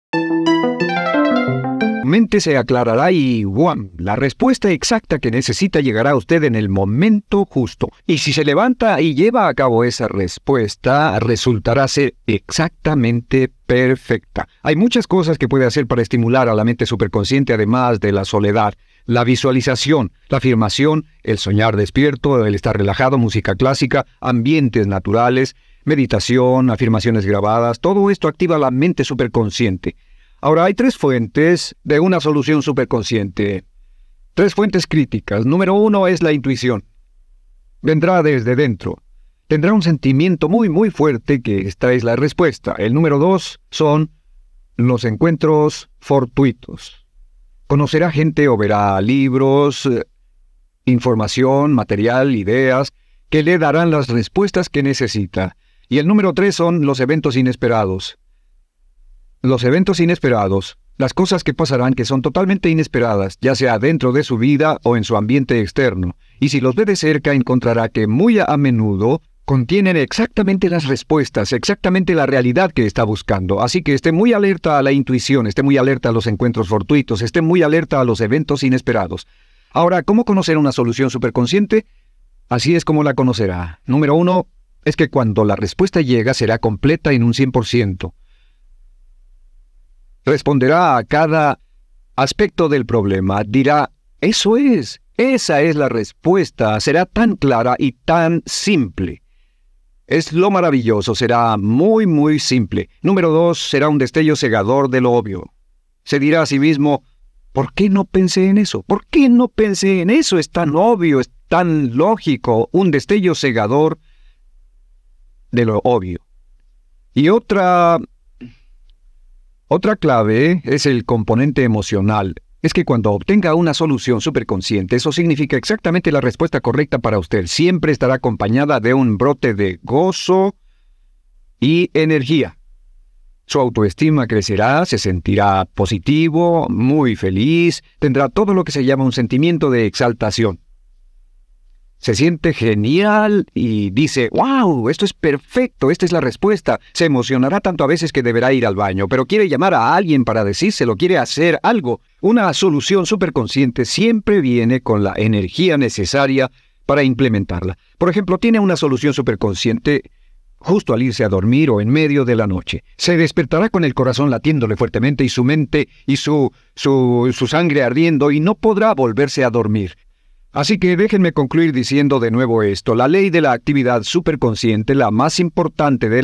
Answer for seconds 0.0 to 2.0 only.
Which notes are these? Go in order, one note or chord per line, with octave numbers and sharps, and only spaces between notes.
E3 A5
E3
E4 B5
B3
F3 A5
G5
F3 F5
E5
D4 C5
E5
B3 F5
C3
C4
A3 G5